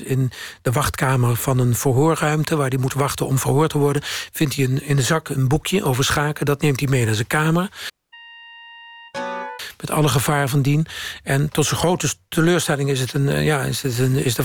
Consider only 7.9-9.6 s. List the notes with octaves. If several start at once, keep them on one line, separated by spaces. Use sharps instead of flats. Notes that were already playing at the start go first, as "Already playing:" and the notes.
A#5
F#3 B3 G4 B4 C#5 A5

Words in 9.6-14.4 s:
met alle gevaar van dien. En tot zijn grote teleurstelling is het, een, uh, ja, is het een, is de